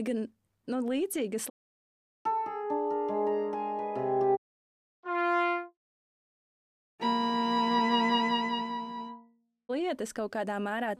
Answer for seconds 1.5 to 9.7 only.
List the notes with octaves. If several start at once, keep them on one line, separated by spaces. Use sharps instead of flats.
A4
G#4
D4
A#4
G#3
A#5
G#5
B4
C3
G4
F4
A#3 B5